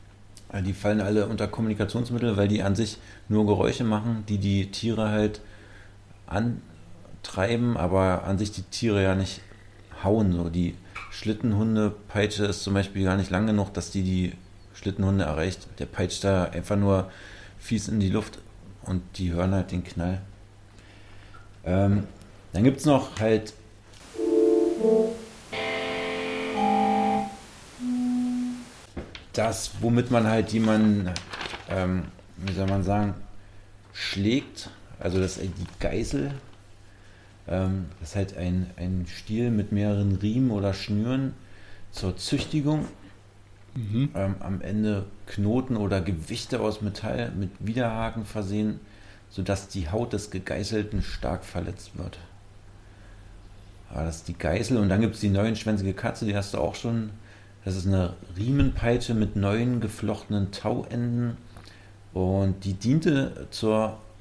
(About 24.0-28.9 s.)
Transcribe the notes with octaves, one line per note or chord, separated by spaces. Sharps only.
D4 E4 F4 A4
F#3 A3 A#3
A3 C4
G#3 G5
B3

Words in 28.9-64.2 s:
das, womit man halt jemanden, ähm, wie soll man sagen, schlägt. Also das ist die Geißel. Ähm, das ist halt ein, ein Stiel mit mehreren Riemen oder Schnüren zur Züchtigung. Mhm. Ähm, am Ende Knoten oder Gewichte aus Metall mit Widerhaken versehen, sodass die Haut des Gegeißelten stark verletzt wird. Aber das ist die Geißel und dann gibt es die neunschwänzige Katze, die hast du auch schon. Das ist eine Riemenpeitsche mit neun geflochtenen Tauenden und die diente zur